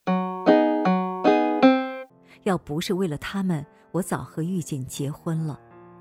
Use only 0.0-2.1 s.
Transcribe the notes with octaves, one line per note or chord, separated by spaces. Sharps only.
F#3
B3 D#4 G#4
F#3
B3 D#4 G#4
C4